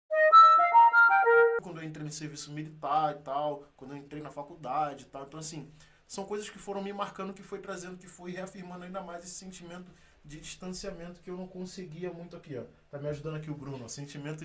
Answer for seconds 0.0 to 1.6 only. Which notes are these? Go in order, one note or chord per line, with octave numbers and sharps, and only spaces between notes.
D#5
E6
F5
A#5
F6
G5
A#4